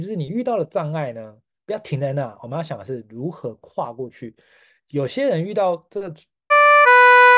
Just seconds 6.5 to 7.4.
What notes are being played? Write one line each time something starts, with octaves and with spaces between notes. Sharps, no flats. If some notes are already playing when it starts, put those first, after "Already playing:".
Already playing: D5
B4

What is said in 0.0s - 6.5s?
就是你遇到了障碍呢，不要停在那。我们要想的是如何跨过去。有些人遇到这个